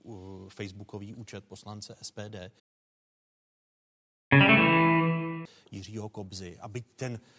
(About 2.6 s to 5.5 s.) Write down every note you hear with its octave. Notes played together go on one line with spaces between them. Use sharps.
C#3
G3
A3
E3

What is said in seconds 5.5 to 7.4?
Jiřího Kobzy, aby ten